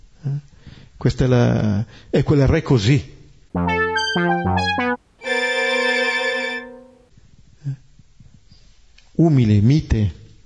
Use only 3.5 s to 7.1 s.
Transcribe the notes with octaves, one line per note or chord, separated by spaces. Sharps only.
F2
A4
G6
F3
G5
F#2
G#5
B3
B3 A#4 C5 A6 D7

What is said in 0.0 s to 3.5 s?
Eh? Questa è, la, è quel re così,